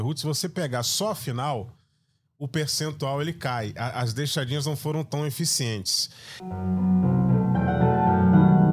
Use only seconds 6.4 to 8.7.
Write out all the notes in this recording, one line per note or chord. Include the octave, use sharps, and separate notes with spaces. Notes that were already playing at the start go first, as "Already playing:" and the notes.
Already playing: F#3
F#2
F#3 B3
C2
B2 A3
E2 G5
F#5
B2 F#3 A3 A5
A5
F#2 G5
D#3 G3 B3 F#5